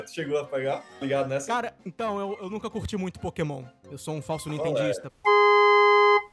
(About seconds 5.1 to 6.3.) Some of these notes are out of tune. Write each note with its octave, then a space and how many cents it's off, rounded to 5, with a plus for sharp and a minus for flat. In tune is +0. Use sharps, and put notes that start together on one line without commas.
G#4 -10 C6 -25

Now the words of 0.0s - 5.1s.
Tu chegou a pegar? Ligado nessa? Cara, então, eu, eu nunca curti muito Pokémon. Eu sou um falso nintendista, é?